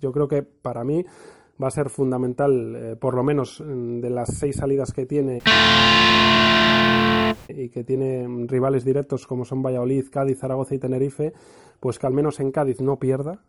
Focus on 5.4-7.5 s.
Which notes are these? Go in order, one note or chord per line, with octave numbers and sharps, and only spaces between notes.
A3 F4